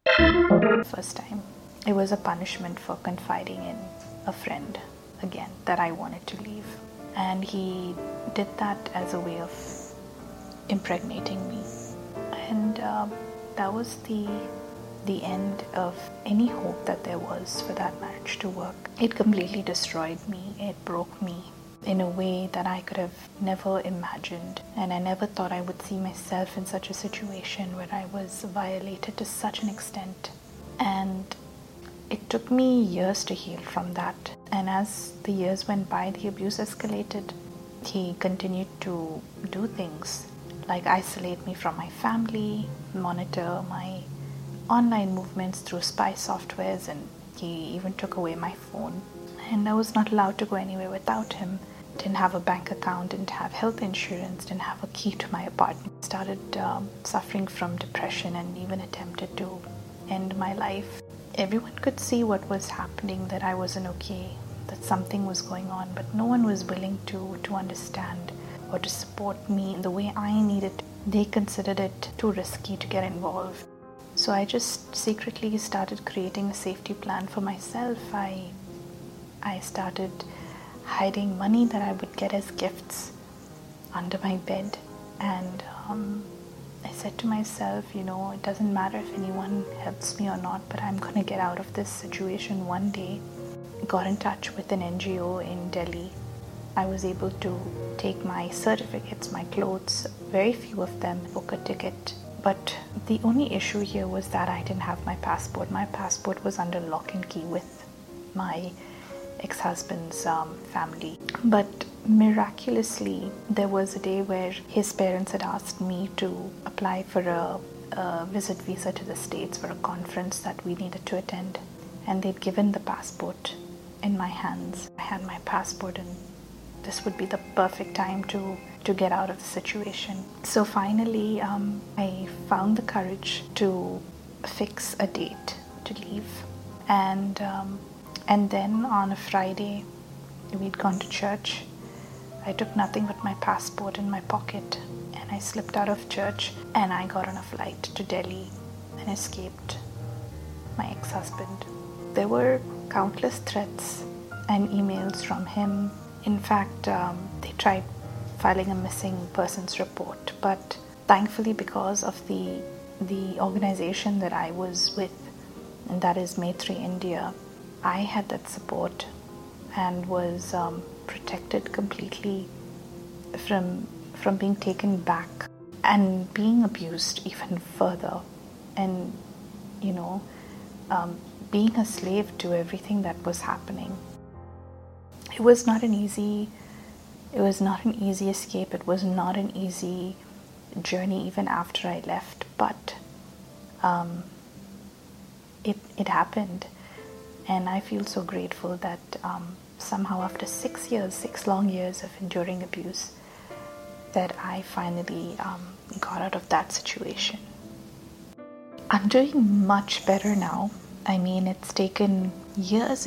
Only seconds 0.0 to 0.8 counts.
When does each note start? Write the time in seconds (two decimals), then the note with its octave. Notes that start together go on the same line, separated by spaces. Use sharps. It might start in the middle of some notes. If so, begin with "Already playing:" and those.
0.06 C5 D#5 E5 A5 C6 F6
0.19 D2 E4 E5 C6 A6
0.34 F4
0.50 F3 G3 G#3
0.62 A3 G#4 A#4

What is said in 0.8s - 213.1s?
first time. It was a punishment for confiding in a friend again that I wanted to leave. And he did that as a way of impregnating me. And uh, that was the the end of any hope that there was for that marriage to work. It completely destroyed me. It broke me in a way that I could have never imagined. And I never thought I would see myself in such a situation where I was violated to such an extent. And it took me years to heal from that. And as the years went by, the abuse escalated. He continued to do things like isolate me from my family, monitor my online movements through spy softwares, and he even took away my phone. And I was not allowed to go anywhere without him. Didn't have a bank account, didn't have health insurance, didn't have a key to my apartment. Started um, suffering from depression and even attempted to end my life everyone could see what was happening that i wasn't okay that something was going on but no one was willing to to understand or to support me in the way i needed they considered it too risky to get involved so i just secretly started creating a safety plan for myself i i started hiding money that i would get as gifts under my bed and um, I said to myself, you know, it doesn't matter if anyone helps me or not, but I'm going to get out of this situation one day. Got in touch with an NGO in Delhi. I was able to take my certificates, my clothes, very few of them, book a ticket. But the only issue here was that I didn't have my passport. My passport was under lock and key with my ex husband's um, family. But miraculously, there was a day where his parents had asked me to apply for a, a, visit visa to the States for a conference that we needed to attend. And they'd given the passport in my hands. I had my passport, and this would be the perfect time to, to get out of the situation. So finally, um, I found the courage to fix a date to leave. And, um, and then on a Friday, we'd gone to church I took nothing but my passport in my pocket and I slipped out of church and I got on a flight to Delhi and escaped my ex husband. There were countless threats and emails from him. In fact, um, they tried filing a missing persons report, but thankfully, because of the the organization that I was with, and that is Maitri India, I had that support and was um, protected completely from from being taken back and being abused even further. And you know um, being a slave to everything that was happening it was not an easy it was not an easy escape it was not an easy journey even after i left but um, it, it happened and i feel so grateful that um, somehow after six years, six long years of enduring abuse, that I finally um, got out of that situation. I'm doing much better now. I mean, it's taken years